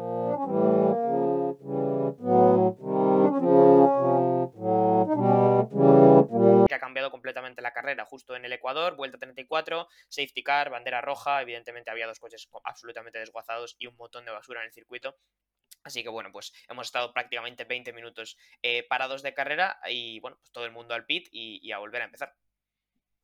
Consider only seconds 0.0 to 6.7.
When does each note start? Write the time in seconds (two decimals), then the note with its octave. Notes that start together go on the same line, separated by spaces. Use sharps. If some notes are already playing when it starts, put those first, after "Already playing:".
Already playing: A#2 F3
0.26 D4
0.35 C#4
0.44 A2 E3 G3 C4
0.64 A3
0.83 A#3
1.03 C#3 F3
1.61 C#3 E3 G3
2.20 A2 F#3 B3
2.79 C3 D#3 G3
3.19 D4
3.28 C#4
3.38 F3 C4
3.41 C#3
3.58 C#4
3.76 C#4
3.96 C3 F3
4.55 A2 F#3
5.07 D#4
5.14 B2 G3 D4
5.28 C#4
5.42 G#3
5.58 A3
5.73 C#3 E3 G3 G#3
5.87 A3
6.02 A#3
6.16 A3
6.31 A#2 G3 A#3
6.45 A#3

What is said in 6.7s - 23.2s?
que ha cambiado completamente la carrera, justo en el Ecuador, vuelta 34, safety car, bandera roja, evidentemente había dos coches absolutamente desguazados y un montón de basura en el circuito. Así que bueno, pues hemos estado prácticamente 20 minutos eh, parados de carrera y bueno, pues todo el mundo al pit y, a volver a empezar.